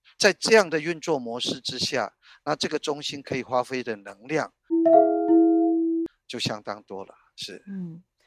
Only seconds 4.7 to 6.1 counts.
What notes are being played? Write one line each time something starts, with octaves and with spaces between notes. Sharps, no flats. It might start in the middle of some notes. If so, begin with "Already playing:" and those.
Already playing: E4
E5
G#4 F5
E4